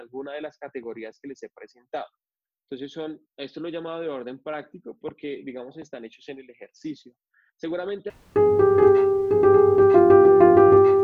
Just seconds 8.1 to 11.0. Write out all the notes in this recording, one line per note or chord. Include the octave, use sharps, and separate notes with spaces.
G#4
G4
G#4
G4
G#4
G4
G#4
G4
F4
G4
G4
F4
G4
G4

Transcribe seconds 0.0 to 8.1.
alguna de las categorías que les he presentado. Entonces, son, esto lo he llamado de orden práctico porque, digamos, están hechos en el ejercicio. Seguramente